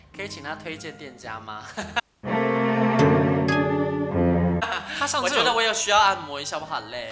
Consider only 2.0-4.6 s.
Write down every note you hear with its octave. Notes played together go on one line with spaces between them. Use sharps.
C3 A3 A#3
F#2 D3
D4 G#4 G#5
F2